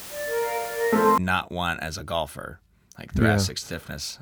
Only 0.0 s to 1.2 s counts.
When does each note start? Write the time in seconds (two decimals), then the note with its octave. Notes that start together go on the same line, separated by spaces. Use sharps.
0.10 D5
0.26 A#4
0.42 F5
0.59 D5
0.75 A#4
0.92 A3 C5